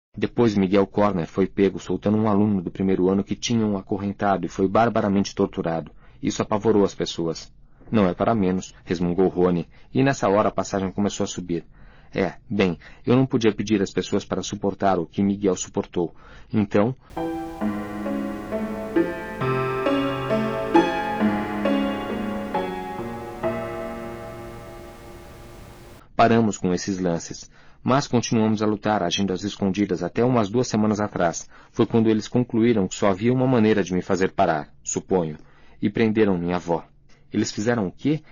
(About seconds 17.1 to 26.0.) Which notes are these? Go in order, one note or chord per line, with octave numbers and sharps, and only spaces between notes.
E3 G5
G#2
C#4
A3
F3
C3
C#4
A3
F3 G#5
G#2
C#4
A#3
F#3 G#5
A#2
A#2 E5